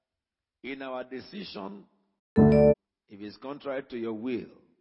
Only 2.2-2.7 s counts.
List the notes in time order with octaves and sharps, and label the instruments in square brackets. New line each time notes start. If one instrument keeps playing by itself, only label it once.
[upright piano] D2 D3 A3 D4 [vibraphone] A4
[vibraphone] D5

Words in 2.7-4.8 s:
if it's contrary to your will,